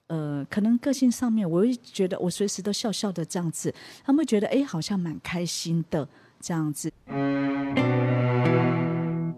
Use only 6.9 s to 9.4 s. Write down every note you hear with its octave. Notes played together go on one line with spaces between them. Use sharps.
C#3
B2 C4 D4
E3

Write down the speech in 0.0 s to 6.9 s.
呃，可能个性上面，我会觉得我随时都笑笑的这样子，他们会觉得哎，好像蛮开心的这样子。